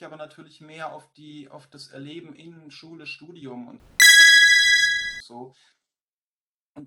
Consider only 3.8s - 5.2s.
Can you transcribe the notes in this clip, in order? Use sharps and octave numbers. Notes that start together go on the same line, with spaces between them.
G#6 B6